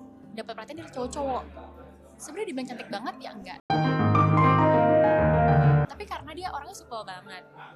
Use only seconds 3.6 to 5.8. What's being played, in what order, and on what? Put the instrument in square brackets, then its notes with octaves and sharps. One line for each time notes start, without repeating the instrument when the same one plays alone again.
[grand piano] D#3 G5
C4
G#2
D#3 D6
D#3
C6
C4
D#4 A#5
A#3
D#4
D#4 G#5
D#2
A#3
D3 G5
D3